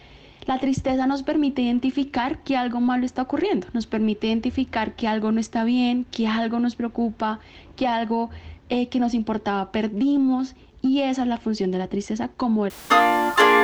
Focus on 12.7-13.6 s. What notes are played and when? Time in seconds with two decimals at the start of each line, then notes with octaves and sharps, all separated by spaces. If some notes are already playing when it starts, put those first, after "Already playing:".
12.90 A#3 D4 F4 D#6
13.38 A#3 D4 F4 G#4